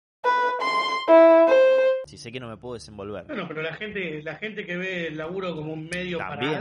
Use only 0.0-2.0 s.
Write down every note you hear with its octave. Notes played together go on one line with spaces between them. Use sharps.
B4
C6
E4
C5